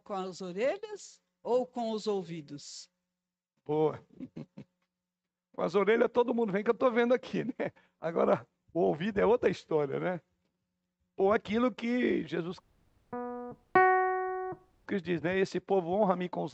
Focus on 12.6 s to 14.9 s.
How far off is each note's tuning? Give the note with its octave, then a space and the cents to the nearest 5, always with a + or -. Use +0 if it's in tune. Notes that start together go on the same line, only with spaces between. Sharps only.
B3 -20
F#4 +10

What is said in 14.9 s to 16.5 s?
Cristo diz, né? Esse povo honra-me com os